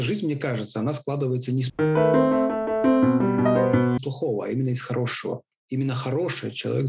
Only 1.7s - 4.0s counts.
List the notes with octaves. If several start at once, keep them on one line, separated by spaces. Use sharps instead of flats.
D#3
A3 B4
C4
A3
A3
A3
C4
B2
G3
B2
D#5
B3 C5
B2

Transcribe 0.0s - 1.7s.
жизнь, мне кажется, она складывается не из